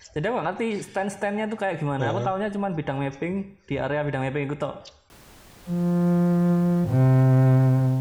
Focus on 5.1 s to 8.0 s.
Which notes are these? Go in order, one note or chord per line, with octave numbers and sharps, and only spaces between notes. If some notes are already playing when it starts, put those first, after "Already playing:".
F3
C3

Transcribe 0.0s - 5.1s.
jadi aku ngerti stand standnya tuh kayak gimana. Aku tahunya cuma bidang mapping di area bidang mapping itu tok